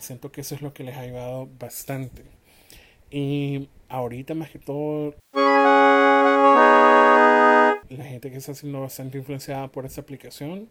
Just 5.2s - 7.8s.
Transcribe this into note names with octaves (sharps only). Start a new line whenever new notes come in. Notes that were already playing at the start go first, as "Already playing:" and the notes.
C#4 G#4 C#6
B5
G#5
F#5
F#5
C#5
B3 D#4 G#4